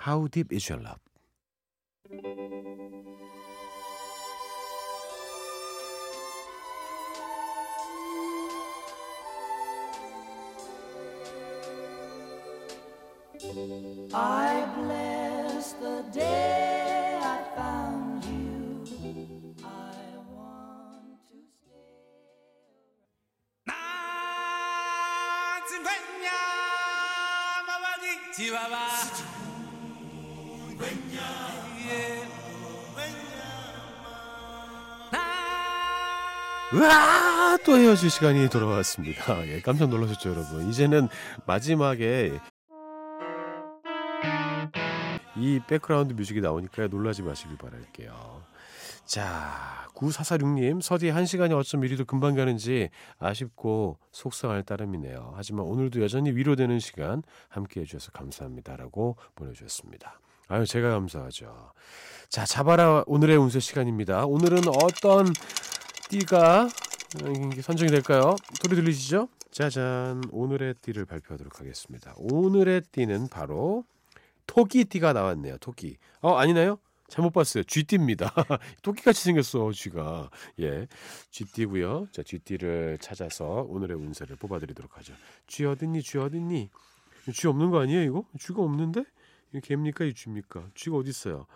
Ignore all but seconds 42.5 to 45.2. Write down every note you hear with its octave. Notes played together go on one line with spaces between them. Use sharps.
D#4
E3 F3
D#4 E4
D#3 D4
E3 F#3 G#3 B4